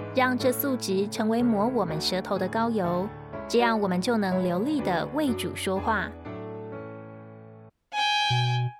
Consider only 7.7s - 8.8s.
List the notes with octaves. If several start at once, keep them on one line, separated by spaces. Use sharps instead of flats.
G5 G#5
B2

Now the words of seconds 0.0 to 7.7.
让这素质成为抹我们舌头的膏油，这样我们就能流利的为主说话。